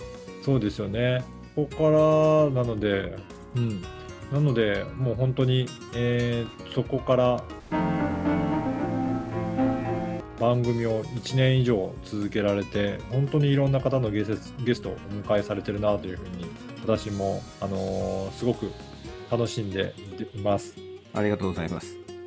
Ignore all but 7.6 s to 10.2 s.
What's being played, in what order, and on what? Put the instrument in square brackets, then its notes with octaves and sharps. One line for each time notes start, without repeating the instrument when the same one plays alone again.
[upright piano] F2 D#3 A3 [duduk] D#4
[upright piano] F1 [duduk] D4
[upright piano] F2 D#3 A3 [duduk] D4
[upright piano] A#1 [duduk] D#4
[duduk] C4
[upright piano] A2 F3 [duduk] D4
[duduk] C4
[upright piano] A#1
A2 F3
[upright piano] A#1 [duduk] C4
[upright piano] A2 F3